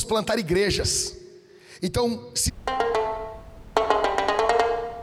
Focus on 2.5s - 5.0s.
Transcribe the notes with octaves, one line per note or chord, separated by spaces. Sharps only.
C4
A#3
A3
A3
G#3
G3
G3
G#3
A3
A#3
A#3